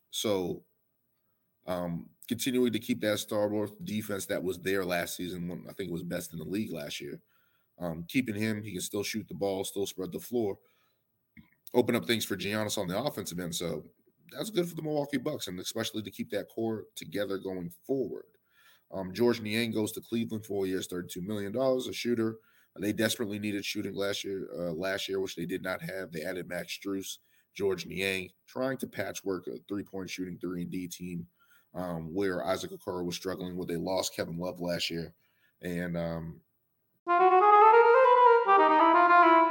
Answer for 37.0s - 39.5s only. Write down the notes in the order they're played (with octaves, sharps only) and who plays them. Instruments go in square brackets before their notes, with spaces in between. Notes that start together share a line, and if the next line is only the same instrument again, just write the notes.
[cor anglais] F4
F#4
F#4
G#4
G#4
A4
A#4
A#4
C5
B4
B4
A#4
G4
D#4
D#4
E4
F4
F4
E4